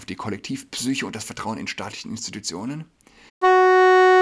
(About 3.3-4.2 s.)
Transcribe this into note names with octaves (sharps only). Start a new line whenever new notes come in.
F#4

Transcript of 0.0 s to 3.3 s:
auf die Kollektivpsyche und das Vertrauen in staatlichen Institutionen?